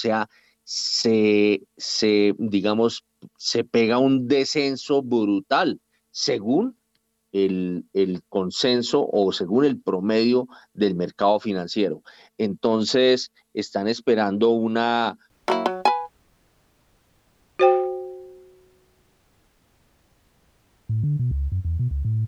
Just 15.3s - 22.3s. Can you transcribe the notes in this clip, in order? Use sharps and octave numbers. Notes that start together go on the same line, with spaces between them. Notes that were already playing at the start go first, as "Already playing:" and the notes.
F#3 A#3 E4
F#3
B4 G#5
F#4 C5 G5
A2
D3
B2
C#2
F#2
E2
B2
C#2
A2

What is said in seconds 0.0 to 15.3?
sea, se, se, digamos, se pega un descenso brutal según el, el, consenso o según el promedio del mercado financiero. Entonces, están esperando una,